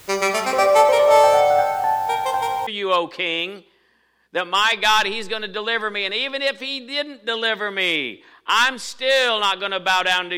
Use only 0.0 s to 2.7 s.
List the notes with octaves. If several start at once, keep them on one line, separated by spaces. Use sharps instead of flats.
G3
G3
A3
C4
C5
G4 D5
A4
A#4 C5
D5
A4 D#5
G5
F#5
F#5
G5
A5
A#4 G5
C5
G5
A#4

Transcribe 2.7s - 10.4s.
you, O king that my God, He's going to deliver me. And even if He didn't deliver me, I'm still not going to bow down to